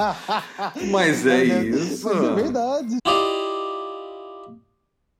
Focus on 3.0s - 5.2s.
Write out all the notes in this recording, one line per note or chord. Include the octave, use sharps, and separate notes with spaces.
E4 F4 G4 D5 D#5 F5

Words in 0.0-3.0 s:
Mas é, é isso. Mas é verdade,